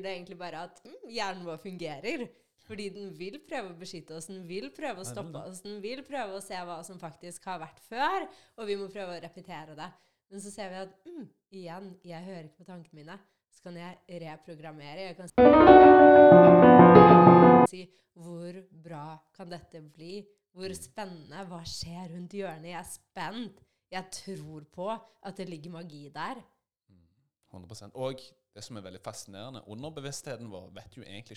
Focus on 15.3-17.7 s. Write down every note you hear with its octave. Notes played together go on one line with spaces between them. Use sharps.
B3
D4
D#4
F4
D4 F#4
D4
D4
D4
F3
F3
B3
F3
F3 G#4
F3
F3
B3